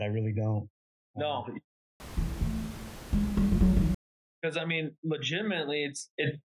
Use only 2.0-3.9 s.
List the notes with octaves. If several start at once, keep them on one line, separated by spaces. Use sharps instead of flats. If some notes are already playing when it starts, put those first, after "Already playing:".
E3
A3
G#3
G3
F3
F#3
D#3